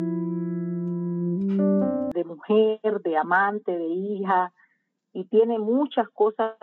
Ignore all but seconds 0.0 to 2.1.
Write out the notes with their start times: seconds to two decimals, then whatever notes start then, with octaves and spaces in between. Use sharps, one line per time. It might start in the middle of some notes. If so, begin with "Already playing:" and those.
Already playing: F3 E4
1.38 G3
1.59 D4
1.81 C4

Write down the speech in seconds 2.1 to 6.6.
de mujer, de amante, de hija, y tiene muchas cosas